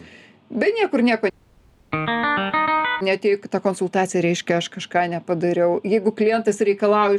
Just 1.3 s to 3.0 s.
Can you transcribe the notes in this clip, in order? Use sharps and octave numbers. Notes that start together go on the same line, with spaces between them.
D#3
A#3
D4
G3
D#4
D#4
B4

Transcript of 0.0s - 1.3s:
Mm. Be niekur nieko